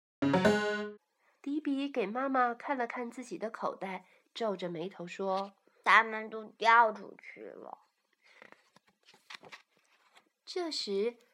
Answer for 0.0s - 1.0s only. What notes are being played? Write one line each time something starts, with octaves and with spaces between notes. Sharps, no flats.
C#3
F#3
G#3